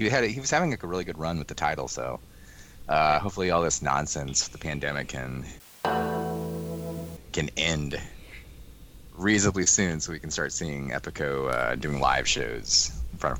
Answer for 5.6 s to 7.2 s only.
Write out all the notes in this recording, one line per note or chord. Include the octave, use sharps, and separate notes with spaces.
E2 E3 G3 A3 F#4 F#5